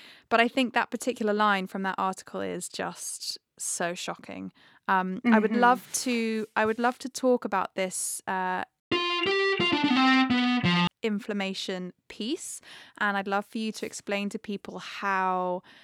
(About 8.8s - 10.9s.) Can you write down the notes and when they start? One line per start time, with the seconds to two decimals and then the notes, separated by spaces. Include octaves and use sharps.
8.92 F4
9.27 G4
9.61 F4
9.73 D4
9.84 D4
9.90 B3
9.96 C4
10.30 B3
10.65 F3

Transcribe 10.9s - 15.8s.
inflammation piece, and I'd love for you to explain to people how